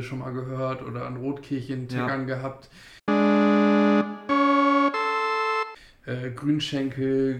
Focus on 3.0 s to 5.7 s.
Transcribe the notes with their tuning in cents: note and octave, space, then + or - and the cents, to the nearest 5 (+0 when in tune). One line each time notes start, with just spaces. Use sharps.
G#3 +0 D4 -5
C#4 +35 C#5 +0
A4 +0 C6 +0 E6 -10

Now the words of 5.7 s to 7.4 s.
Äh, Grünschenkel